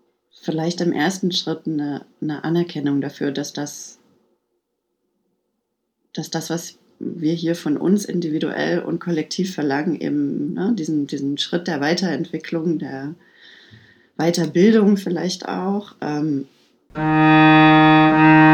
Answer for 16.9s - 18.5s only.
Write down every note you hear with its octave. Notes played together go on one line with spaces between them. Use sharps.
D#3
D#3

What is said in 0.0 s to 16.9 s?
vielleicht im ersten Schritt eine, eine Anerkennung dafür, dass das, dass das, was wir hier von uns individuell und kollektiv verlangen, eben ne, diesen, diesen Schritt der Weiterentwicklung, der Weiterbildung vielleicht auch, ähm,